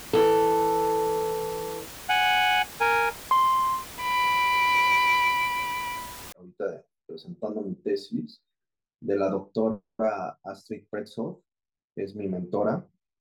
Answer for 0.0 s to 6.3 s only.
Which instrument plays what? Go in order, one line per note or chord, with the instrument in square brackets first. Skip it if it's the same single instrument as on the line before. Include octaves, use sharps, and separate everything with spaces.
[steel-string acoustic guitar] E3 A4
[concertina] F#5 G#5
A#4 G#5
[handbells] C6
[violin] B5 D7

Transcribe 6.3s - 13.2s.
ahorita de- presentando mi tesis de la doctora Astrid Pretzow, es mi mentora.